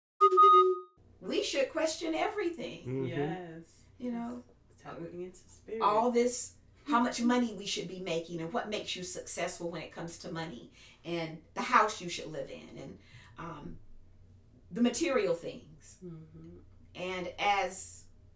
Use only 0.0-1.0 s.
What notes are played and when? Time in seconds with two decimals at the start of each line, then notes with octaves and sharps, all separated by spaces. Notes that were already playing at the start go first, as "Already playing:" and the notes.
0.21 G4 D#6
0.31 F#4
0.37 G4 D#6
0.52 F#4